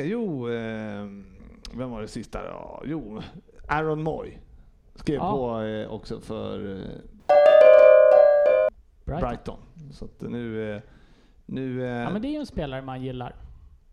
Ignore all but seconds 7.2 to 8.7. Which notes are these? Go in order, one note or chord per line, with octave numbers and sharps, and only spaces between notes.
D5 F#5
D#5
D5
C5 D#5
D5
C5 D#5
D5 F#5
C5 D#5